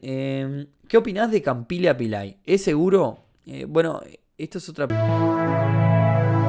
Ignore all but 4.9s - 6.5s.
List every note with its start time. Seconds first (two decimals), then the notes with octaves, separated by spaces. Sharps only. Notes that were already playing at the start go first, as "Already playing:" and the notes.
Already playing: A2 E4
5.08 E3
5.47 C#3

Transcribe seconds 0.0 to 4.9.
em, ¿qué opinás de Campilla Pilay? ¿Es seguro? Eh, bueno, esto es otra